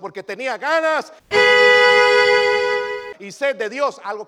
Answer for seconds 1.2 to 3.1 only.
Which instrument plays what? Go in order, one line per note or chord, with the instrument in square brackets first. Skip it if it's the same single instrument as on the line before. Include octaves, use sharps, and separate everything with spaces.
[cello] G#4 B4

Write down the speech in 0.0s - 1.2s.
porque tenía ganas